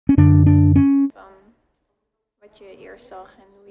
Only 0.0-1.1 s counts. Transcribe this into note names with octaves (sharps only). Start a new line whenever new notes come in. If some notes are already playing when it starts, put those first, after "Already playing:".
C#4
F#2 D3 D4
D4
C#4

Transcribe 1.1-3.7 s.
van wat je eerst zag en hoe